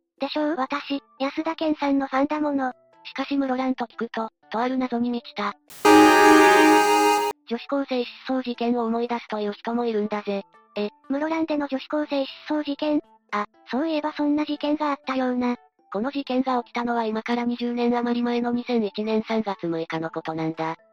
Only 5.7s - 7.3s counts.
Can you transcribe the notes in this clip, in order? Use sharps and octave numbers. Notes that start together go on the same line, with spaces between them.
F#3 G#3 D#4 G4 G#4 G#5 A#5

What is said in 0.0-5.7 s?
でしょう私、安田健さんのファンだもの。しかし室蘭と聞くと、とある謎に満ちた、